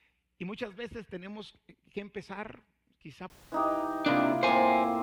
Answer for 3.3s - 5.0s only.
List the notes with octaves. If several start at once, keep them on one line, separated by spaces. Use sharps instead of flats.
E3 D#4 G4
C3 A#3 D4 E4 F4
A2 A#3 C4 C5 G#5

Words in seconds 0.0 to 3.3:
Y muchas veces tenemos que empezar quizá